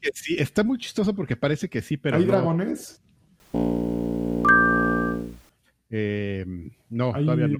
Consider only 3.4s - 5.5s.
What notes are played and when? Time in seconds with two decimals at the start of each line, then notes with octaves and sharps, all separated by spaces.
3.54 A#1
4.45 D6 G6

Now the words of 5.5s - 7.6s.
Eh, no, ¿Hay todavía no.